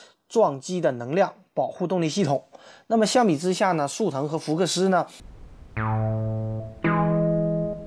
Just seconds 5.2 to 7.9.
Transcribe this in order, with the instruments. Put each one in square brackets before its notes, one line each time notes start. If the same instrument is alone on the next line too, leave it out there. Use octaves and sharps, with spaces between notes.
[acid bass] A2
[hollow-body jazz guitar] E3 [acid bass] G#3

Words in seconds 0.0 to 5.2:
撞击的能量，保护动力系统。那么相比之下呢，速腾和福克斯呢，